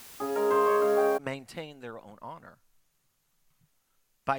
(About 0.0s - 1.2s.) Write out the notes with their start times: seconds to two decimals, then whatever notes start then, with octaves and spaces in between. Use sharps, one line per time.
0.20 C#3 G#4
0.36 G#3 A#4
0.50 C#3 C5
0.66 G#3 C#5
0.82 G#3 F5
0.97 G#3 G5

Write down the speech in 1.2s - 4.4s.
maintain their own honor by